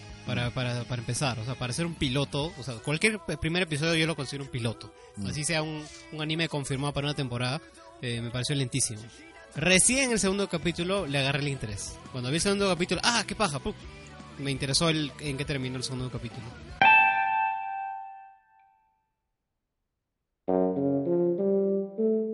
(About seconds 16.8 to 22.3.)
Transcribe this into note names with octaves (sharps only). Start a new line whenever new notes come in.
G5 A5
F#2
C#3
F3
G3
A3